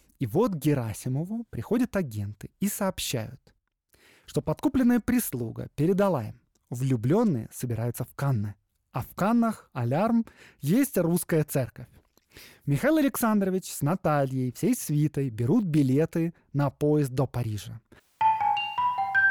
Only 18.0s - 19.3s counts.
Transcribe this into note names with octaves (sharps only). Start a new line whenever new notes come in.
A5
G#5
F7
B5
G5
G6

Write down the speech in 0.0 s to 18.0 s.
и вот Герасимову приходят агенты и сообщают, что подкупленная прислуга передала им, влюбленные собираются в Канны, а в Каннах, алярм, есть русская церковь. Михаил Александрович с Натальей, всей свитой берут билеты на поезд до Парижа,